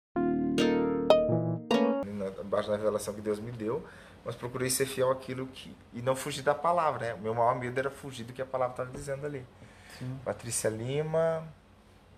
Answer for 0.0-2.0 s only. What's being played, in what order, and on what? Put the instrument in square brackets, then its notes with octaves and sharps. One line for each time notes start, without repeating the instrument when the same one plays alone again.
[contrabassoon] D#1 [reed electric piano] F4
[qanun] A#3 D#4 A4
[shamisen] D#5
[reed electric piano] A#2 E3
[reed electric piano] A3 A#3 B4 [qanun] C#4 A#5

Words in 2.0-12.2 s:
abaixo da revelação que Deus me deu, mas procurei ser fiel àquilo que. E não fugir da palavra, né? O meu maior medo era fugir do que a palavra estava dizendo ali. Sim. Patrícia Lima.